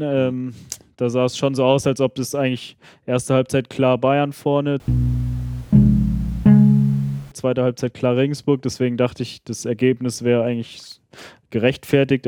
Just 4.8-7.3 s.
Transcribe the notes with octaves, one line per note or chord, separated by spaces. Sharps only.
B1
A#1 C3 F3 G#3
C#3 G#3